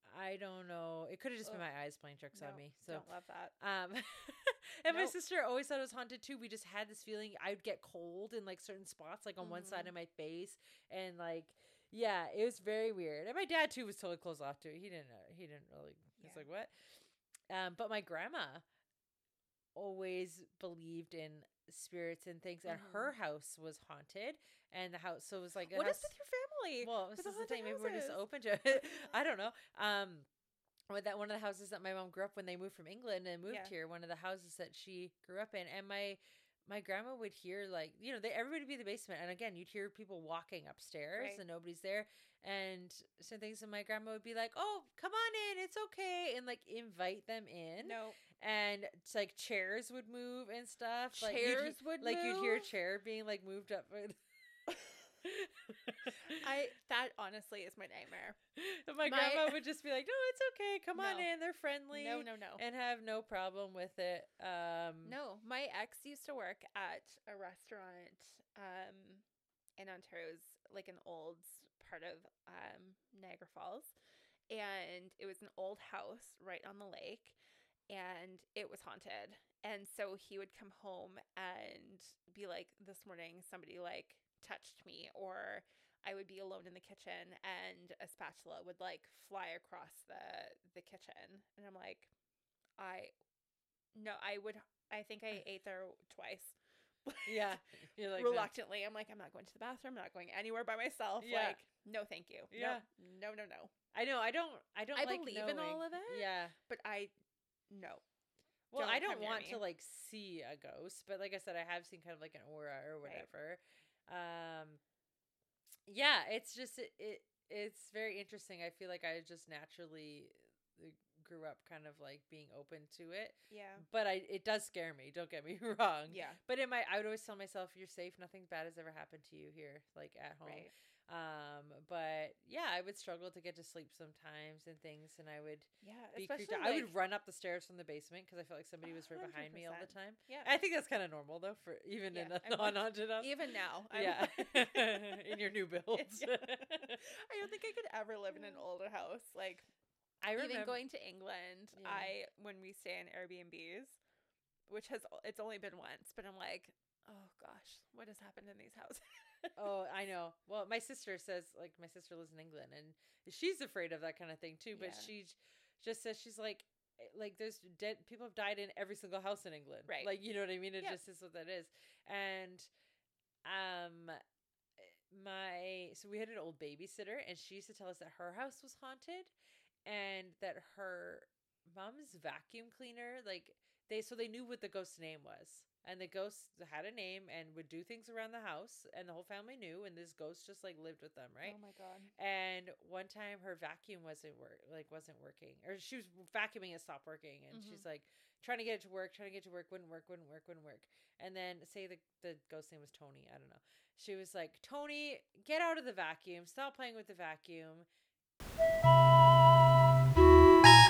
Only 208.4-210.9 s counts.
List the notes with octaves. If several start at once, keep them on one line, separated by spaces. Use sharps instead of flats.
E5
C3 E5 B5
D#2 E4 F#4
A#2 G#5 A#5 G#6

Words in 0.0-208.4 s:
I don't know. It could have just been my eyes playing tricks on me. So, don't love that. um, and my sister always thought it was haunted too. We just had this feeling I'd get cold in like certain spots, like on one side Mhm. of my face, and like. Yeah, it was very weird. And my dad too was totally closed off to it. He didn't know. He didn't really. He's Yeah. like, what? Um, but my grandma always believed in spirits and things, and her house was haunted, and the house so it was like What is house- with your family? well, this is the thing. haunted Maybe we're just open to it. I don't know. Um, with that one of the houses that my mom grew up when they moved from England and moved Yeah. here, one of the houses that she grew up in, and my my grandma would hear like you know they everybody would be in the basement, and again you'd hear people walking upstairs Right. and nobody's there, and some things, and my grandma would be like, "Oh, come on in, it's okay," and like invite them in, No, and it's like chairs would move and stuff. like, chairs would like you'd hear a chair being like moved up. I that honestly is my nightmare. My, My- grandma would just be like, "No, it's okay. Come on in. They're friendly." No, no, no. and have no problem with it. Um, No, my ex used to work at a restaurant um in Ontario's like an old part of um Niagara Falls and it was an old house right on the lake and it was haunted. And so he would come home and be like this morning somebody like touched me or I would be alone in the kitchen and a spatula would like fly across the the kitchen and I'm like I no, I would I think I ate there twice. yeah, you're like no. Reluctantly. I'm like, I'm not going to the bathroom, I'm not going anywhere by myself. Yeah. Like, no, thank you. Yeah. No, no, no, no. I know. I don't. I don't. I like believe in all of it. Yeah. But I no. Well, Don't I don't want me. to like see a ghost, but like I said, I have seen kind of like an aura or Right. Um, yeah, it's just it, it. It's very interesting. I feel like I just naturally uh, grew up kind of like being open to it, Yeah. but I it does scare me. Don't get me wrong. Yeah. But in my, I would always tell myself, "You're safe. Nothing bad has ever happened to you here, like at home." Right. Um, but yeah, I would struggle to get to sleep sometimes and things, and I would Yeah. be creeped out. I would run up the stairs from the basement because I felt like somebody was right behind me all the time. Yeah. I think that's kind of normal though, for even in Yeah, a I'm like- non-haunted house. even now. I'm yeah, like- in your new builds. Yeah. I don't think I could ever live in an older house. Like I remember even going to England, Yeah. I when we stay in Airbnbs, which has it's only been once, but I'm like, oh gosh, what has happened in these houses? Oh, I know. Well, my sister says like my sister lives in England and she's afraid of that kind of thing too. But Yeah. she just says she's like, eh, like there's dead people have died in every single house in England. Right. Like you know what I mean? It Yeah. just is what that is. And um, my so we had an old babysitter and she used to tell us that her house was haunted, and that her mom's vacuum cleaner like they so they knew what the ghost's name was and the ghost had a name and would do things around the house and the whole family knew and this ghost just like lived with them right? Oh my god. and one time her vacuum wasn't work like wasn't working or she was vacuuming and stopped working and she's mm-hmm. like trying to get it to work trying to get it to work wouldn't work wouldn't work wouldn't work. And then say the the ghost name was tony i don't know. She was like tony get out of the vacuum stop playing with the vacuum.